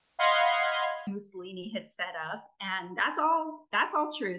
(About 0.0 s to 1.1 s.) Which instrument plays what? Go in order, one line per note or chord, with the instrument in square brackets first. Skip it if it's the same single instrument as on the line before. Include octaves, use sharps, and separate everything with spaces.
[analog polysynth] D#5 F5 F#5 B5 C6 G#6